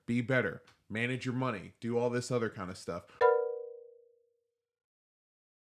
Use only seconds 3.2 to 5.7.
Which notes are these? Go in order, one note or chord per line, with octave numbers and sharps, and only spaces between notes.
A#4 B4 D5 F#5 B5 F6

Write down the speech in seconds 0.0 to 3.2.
Be better. Manage your money. Do all this other kind of stuff.